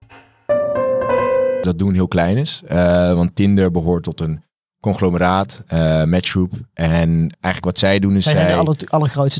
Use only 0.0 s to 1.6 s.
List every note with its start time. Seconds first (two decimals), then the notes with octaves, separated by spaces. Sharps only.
0.49 D5
0.75 C5
1.01 C5
1.09 B4
1.18 C5